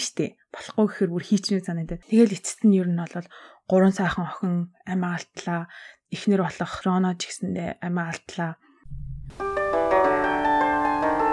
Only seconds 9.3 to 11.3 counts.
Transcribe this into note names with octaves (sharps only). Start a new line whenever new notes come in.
G4
D5
E3
F#3
D3
G5
A5
C5
G#5
D#3
A4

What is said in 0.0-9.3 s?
штэ. Болохгүй гэхээр бүр хийчнээ санагдаад тэгэл эцэст нь ер нь бол гурван сайхан охин амиа алтлаа эхнэр болох Роно ч гэсэндээ амиа алтлаа